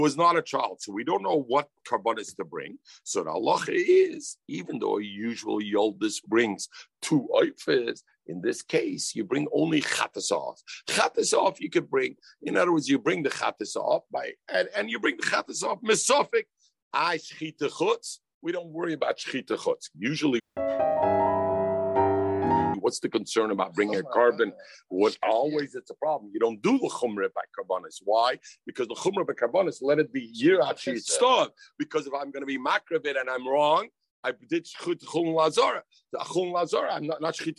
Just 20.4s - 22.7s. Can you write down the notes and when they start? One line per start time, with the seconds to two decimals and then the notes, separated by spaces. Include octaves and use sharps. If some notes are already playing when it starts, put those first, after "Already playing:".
20.57 C#4 E5
20.79 D#5 G5
20.97 A#5
21.02 G2 E5 G#5
21.19 A#5
21.26 G#5 B5
21.49 G3
21.96 G2 G5 A#5
22.42 E2 G#5
22.50 A#5
22.58 G#5